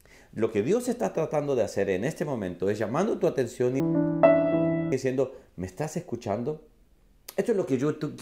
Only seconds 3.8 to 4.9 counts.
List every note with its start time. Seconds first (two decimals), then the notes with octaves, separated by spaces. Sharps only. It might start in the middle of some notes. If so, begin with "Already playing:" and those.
Already playing: E3 D4
3.95 D4
4.23 D4 E5
4.52 E3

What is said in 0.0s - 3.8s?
Lo que Dios está tratando de hacer en este momento es llamando tu atención y